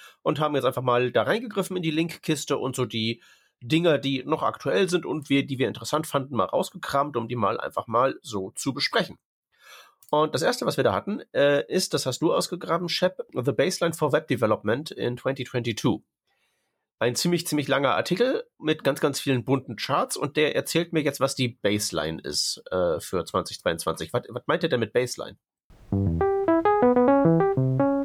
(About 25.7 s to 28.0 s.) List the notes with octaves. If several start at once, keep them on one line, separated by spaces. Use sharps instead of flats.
G2
E2
G4
E4
G#4
B3
B3
C#4
E3
G4
C3
C#4